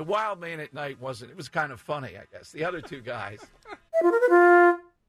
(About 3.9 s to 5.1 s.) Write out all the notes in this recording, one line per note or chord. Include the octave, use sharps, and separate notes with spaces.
E5
F4
A#4
B4
F4